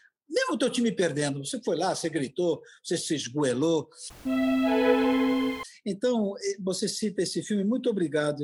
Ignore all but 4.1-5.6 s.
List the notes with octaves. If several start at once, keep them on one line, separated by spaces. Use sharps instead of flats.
C4 E5
A4 B4 G#5
C6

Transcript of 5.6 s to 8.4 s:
Então, eh, você cita esse filme, muito obrigado.